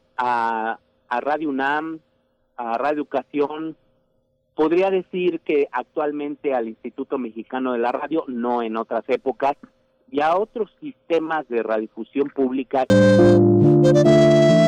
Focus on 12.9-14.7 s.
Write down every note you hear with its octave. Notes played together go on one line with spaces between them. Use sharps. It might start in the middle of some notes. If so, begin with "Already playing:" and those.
Already playing: A2 G3 D4 C5
A2 G3 D4 F4
D3 A3 D4 F4
C5
D5
D3 A3 D4 F4 E5
E3 A3 D4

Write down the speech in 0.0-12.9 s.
a, a Radio UNAM, a Radio Educación, podría decir que actualmente al Instituto Mexicano de la Radio, no en otras épocas, y a otros sistemas de radiodifusión pública